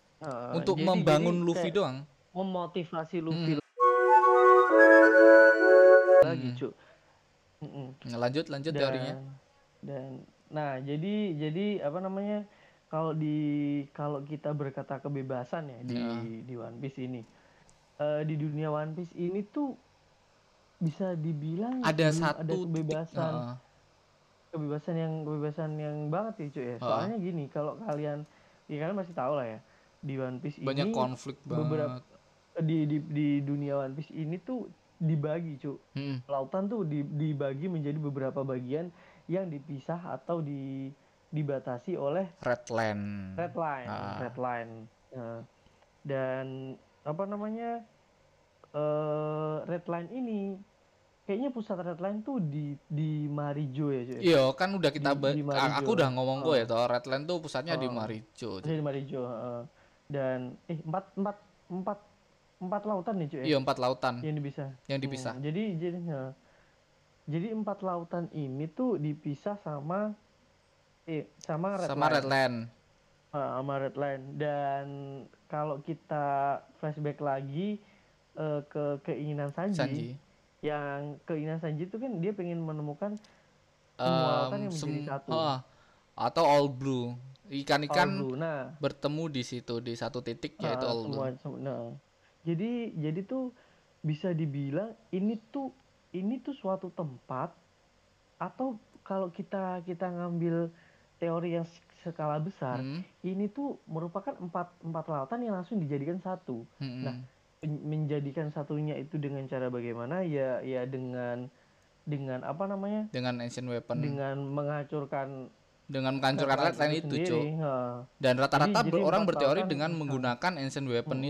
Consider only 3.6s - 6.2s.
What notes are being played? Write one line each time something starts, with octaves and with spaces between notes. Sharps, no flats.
F#4 B4 C#6
A5
F#4 B4 C#6
D#6
C#6
D#6
E4 A4 C#5 F#6
G#6
G#6
F#6
E4 A4 C#5 F#6
F#4 A4 C#5
F#4 A4 C#5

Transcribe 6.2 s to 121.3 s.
lagi cok Mm-mm. Nah, lanjut lanjut teorinya. dan nah jadi jadi apa namanya kalau di kalau kita berkata kebebasan ya di Ya. di One Piece ini eh, di dunia One Piece ini tuh bisa dibilang ada satu ada kebebasan Heeh. kebebasan yang kebebasan yang banget ya cuy ya soalnya gini kalau kalian ya kalian masih tahu lah ya di One Piece banyak ini konflik banget beberapa di, di di dunia One Piece ini tuh dibagi cu Hmm. lautan tuh di- dibagi menjadi beberapa bagian yang dipisah atau di dibatasi oleh Redland red line Ah. red line Nah, dan apa namanya eh red line ini kayaknya pusat red line tuh di di Marijo ya cuy Iya, kan udah kita Di- di Marijo. aku udah ngomong gue ya toh Redland tuh pusatnya di Oh. Marijo. Di Marijo heeh. dan eh empat empat empat empat lautan nih cuy ya? Iya, empat lautan yang dipisah yang dipisah. Hmm, jadi jadi ya. jadi empat lautan ini tuh dipisah sama eh sama red Sama line. Redland. Ah, sama red line dan kalau kita flashback lagi eh, ke keinginan Sanji, Sanji. yang keinginan Sanji itu kan dia pengen menemukan semua Em, lautan yang menjadi satu. oh, atau all blue. Ikan-ikan All blue. Nah, bertemu di situ di satu titik yaitu all blue. semua- nah. Jadi jadi tuh bisa dibilang ini tuh ini tuh suatu tempat atau kalau kita kita ngambil teori yang skala besar, Hmm, ini tuh merupakan empat empat lautan yang langsung dijadikan satu. hmm. Nah, men- menjadikan satunya itu dengan cara bagaimana? Ya ya dengan dengan apa namanya? dengan ancient weapon Dengan menghancurkan dengan menghancurkan red line itu. Cuk. Ha. Dan rata-rata Jadi- orang berteori lautan- dengan menggunakan ancient weapon Hmm.